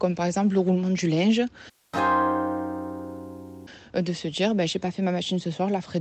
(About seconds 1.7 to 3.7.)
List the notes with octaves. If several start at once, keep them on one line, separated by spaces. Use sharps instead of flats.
F#2 D#4 F4 G4 C5 G#5